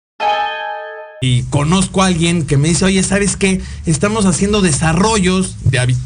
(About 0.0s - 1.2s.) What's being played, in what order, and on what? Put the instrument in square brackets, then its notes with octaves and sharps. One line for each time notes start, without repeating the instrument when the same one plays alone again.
[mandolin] A4 D#5 G5 G#5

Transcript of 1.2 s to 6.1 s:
y conozco a alguien que me dice, oye, ¿sabes qué? Estamos haciendo desarrollos de,